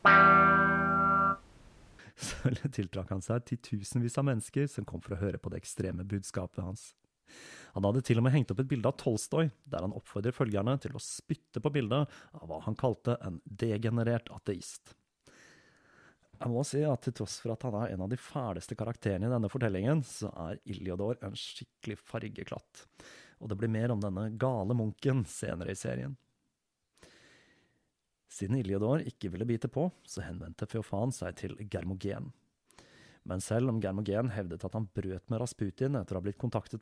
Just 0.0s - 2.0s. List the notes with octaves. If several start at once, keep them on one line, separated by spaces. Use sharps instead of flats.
E2 G3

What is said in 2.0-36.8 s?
så tiltrakk han seg titusenvis av mennesker som kom for å høre på det ekstreme budskapet hans. Han hadde til og med hengt opp et bilde av Tolstoy, der han oppfordrer følgerne til å spytte på bildet av hva han kalte en degenerert ateist. Jeg må si at til tross for at han er en av de fæleste karakterene i denne fortellingen, så er Iliodor en skikkelig fargeklatt, og det blir mer om denne gale munken senere i serien. Siden Iliodor ikke ville bite på, så henvendte Feofan seg til Germogen. Men selv om Germogen hevdet at han brøt med Rasputin etter å ha blitt kontaktet